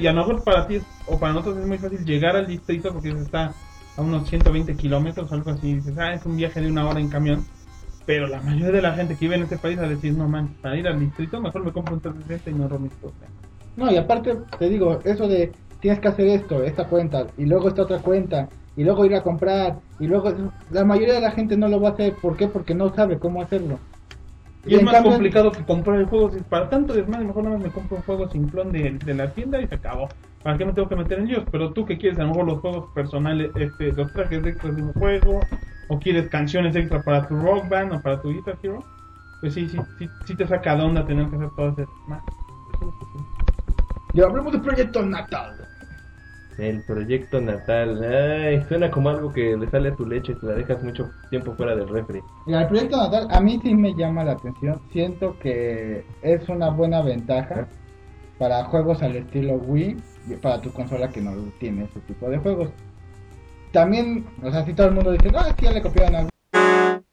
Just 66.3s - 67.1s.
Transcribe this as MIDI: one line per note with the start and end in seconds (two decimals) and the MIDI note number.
66.54 66.91 54
66.54 66.91 56
66.54 66.91 62
66.54 66.91 66
66.54 66.91 68